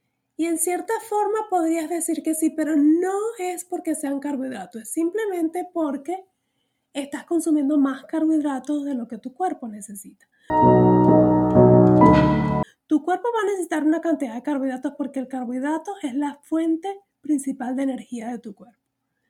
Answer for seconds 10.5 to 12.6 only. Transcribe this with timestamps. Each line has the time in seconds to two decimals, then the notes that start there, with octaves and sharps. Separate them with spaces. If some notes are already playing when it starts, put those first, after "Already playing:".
Already playing: B1 A#5
10.62 B2 F#3
11.08 B1
11.55 B2 F#3
12.01 D2 B5